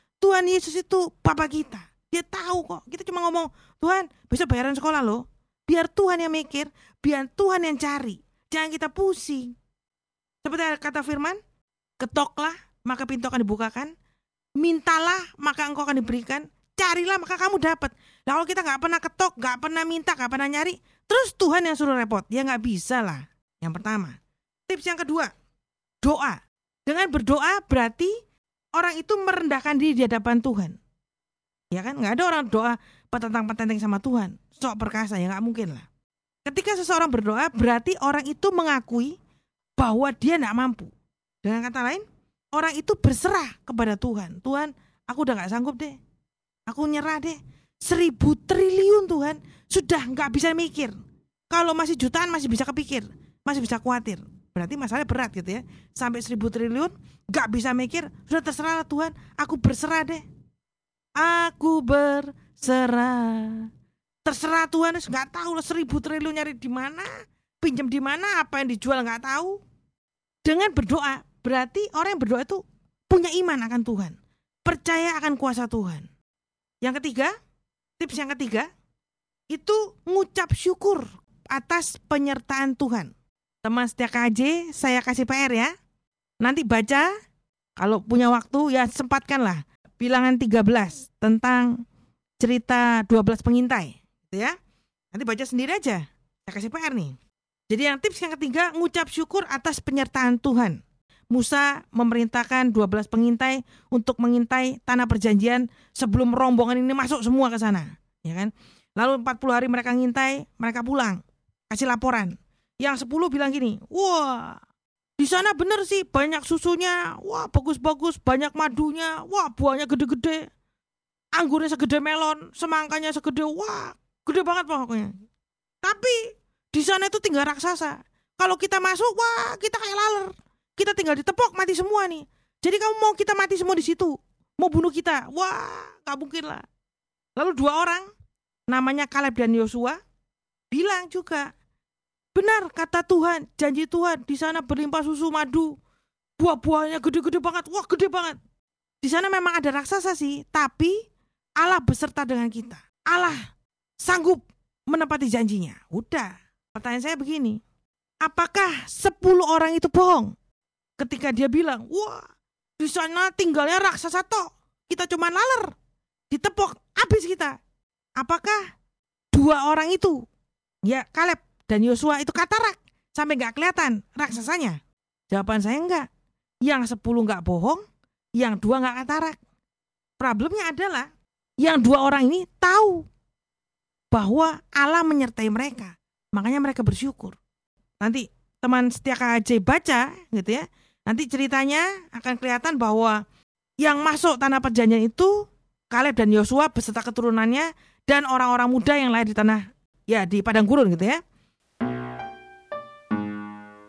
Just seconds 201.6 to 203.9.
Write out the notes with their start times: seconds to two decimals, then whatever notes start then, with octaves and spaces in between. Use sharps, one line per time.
201.81 B1
202.19 G5
202.72 D5
203.11 G#2